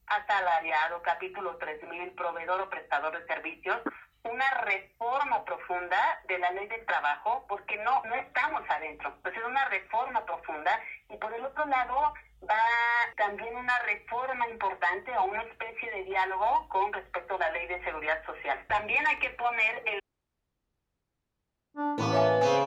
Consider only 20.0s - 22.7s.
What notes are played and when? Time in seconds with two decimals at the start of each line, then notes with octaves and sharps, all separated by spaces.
21.77 D4
21.98 A1 A2 A#3 B3
22.13 C#5 E5 G#5
22.41 C#3 B3 C4 G#5